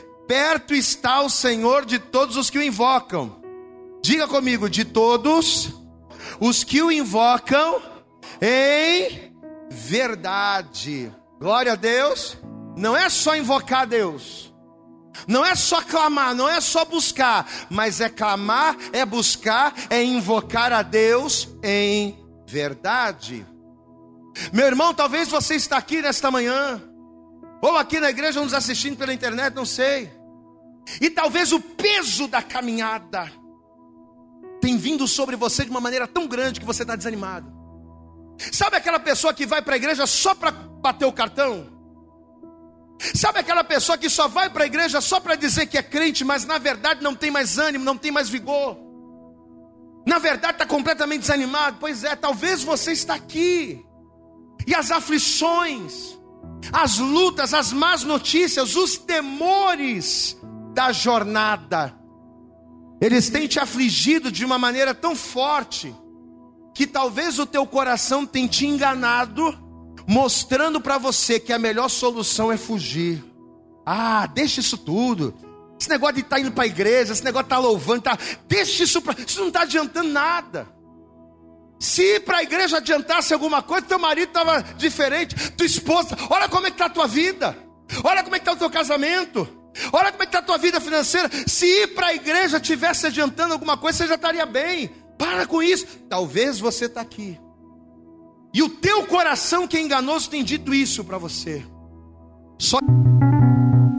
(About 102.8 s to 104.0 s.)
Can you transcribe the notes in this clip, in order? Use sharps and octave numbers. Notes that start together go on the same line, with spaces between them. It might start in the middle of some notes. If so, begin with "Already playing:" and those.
Already playing: C4 D4
B2
B2
B2 C#4
D4
B2 B3 C#4
B2
B2